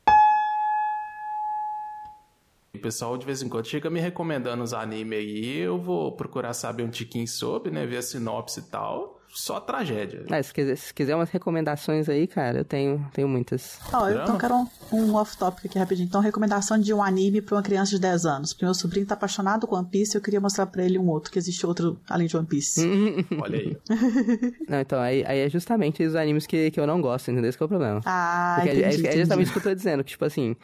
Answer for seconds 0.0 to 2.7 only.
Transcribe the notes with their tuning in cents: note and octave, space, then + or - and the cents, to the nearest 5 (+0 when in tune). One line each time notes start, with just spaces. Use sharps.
G#5 +35